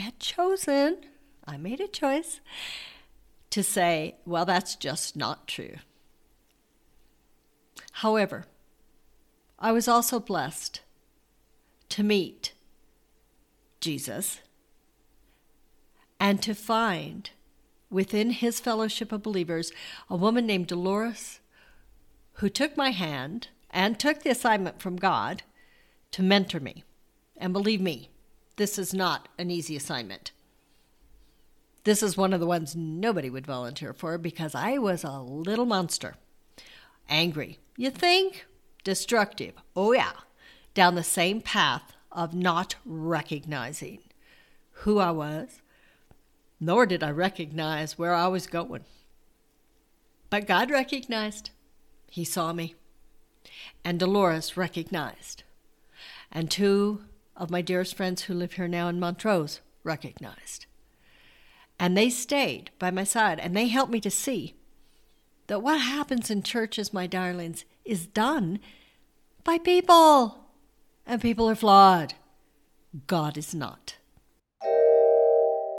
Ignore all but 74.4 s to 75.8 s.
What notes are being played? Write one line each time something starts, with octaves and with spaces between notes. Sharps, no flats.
G4 A#4 C#5 D#5 E5 G5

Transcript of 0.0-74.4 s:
had chosen, I made a choice to say, well, that's just not true. However, I was also blessed to meet Jesus and to find within his fellowship of believers a woman named Dolores who took my hand and took the assignment from God to mentor me. And believe me, this is not an easy assignment. This is one of the ones nobody would volunteer for because I was a little monster. Angry, you think? Destructive, oh yeah. Down the same path of not recognizing who I was, nor did I recognize where I was going. But God recognized. He saw me. And Dolores recognized. And two of my dearest friends who live here now in Montrose recognized. And they stayed by my side and they helped me to see that what happens in churches, my darlings, is done by people. And people are flawed. God is not.